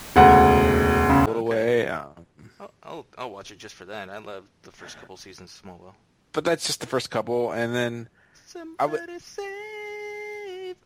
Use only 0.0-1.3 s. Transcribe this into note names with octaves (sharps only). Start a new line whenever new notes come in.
E1 D2 C#3 F#5
C#3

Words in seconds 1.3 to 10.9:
little Okay. way. I'll, I'll I'll watch it just for that. I love the first couple seasons of Smallville. but that's just the first couple, and then Somebody save